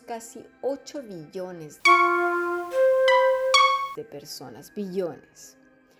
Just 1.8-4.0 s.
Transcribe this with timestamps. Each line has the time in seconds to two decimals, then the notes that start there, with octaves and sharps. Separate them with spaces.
1.85 F4 C#6
2.72 C5
3.08 B5
3.54 C#6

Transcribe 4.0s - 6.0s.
de personas, billones,